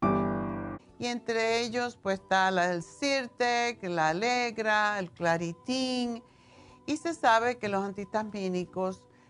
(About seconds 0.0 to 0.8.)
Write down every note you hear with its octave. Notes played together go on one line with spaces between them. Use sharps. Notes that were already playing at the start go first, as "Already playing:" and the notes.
G1 G2 E3 G3 D6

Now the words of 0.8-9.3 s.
y entre ellos pues está el Sirtec, la Alegra, el Claritin, y se sabe que los antihistamínicos